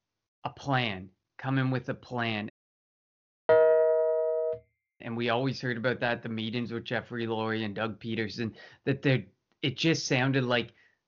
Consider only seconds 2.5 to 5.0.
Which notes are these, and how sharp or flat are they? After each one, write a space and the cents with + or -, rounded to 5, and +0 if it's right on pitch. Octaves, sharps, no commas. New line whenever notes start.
A#4 +40 D#5 +35